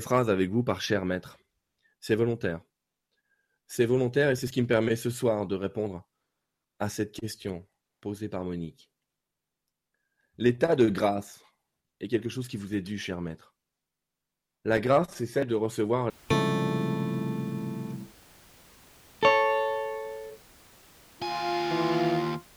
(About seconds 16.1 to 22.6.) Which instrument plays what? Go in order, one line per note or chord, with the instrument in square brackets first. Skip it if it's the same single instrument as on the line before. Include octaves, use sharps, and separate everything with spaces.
[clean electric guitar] C2 A2 [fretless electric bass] C#3 F3 G#3 [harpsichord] A3
[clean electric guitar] A4 C#5
[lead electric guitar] D#2 G#5 [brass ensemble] F4
[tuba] E3